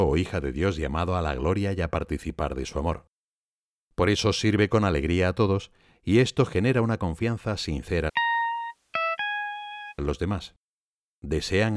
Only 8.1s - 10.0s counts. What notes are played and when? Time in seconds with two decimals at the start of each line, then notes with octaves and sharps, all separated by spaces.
8.17 A#5
8.95 E5
9.19 G#5